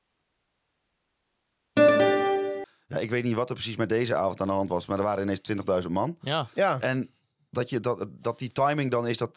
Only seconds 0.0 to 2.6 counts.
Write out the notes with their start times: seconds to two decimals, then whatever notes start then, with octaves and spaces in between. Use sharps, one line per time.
1.77 D4
1.88 D5
2.00 G4